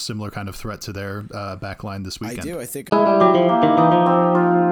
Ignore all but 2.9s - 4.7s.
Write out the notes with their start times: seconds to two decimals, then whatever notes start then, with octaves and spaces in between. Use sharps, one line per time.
2.92 G#3 E4
3.07 G3
3.20 F#3 G4
3.35 F3
3.49 A#3
3.63 D#3
3.78 E3 D#4
3.92 F3
4.06 C4
4.35 F4